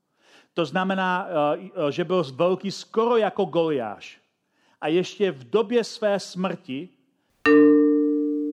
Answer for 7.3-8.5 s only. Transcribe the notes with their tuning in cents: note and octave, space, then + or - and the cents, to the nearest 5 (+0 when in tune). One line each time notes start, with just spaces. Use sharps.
D4 +5 A#4 -45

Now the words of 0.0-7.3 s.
To znamená, že byl velký skoro jako Goliáš. A ještě v době své smrti